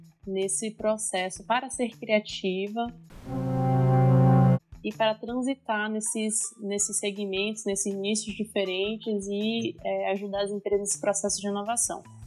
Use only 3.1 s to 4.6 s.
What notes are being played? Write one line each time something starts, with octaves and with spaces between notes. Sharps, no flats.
C3 F#3 C4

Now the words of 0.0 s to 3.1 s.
nesse processo para ser criativa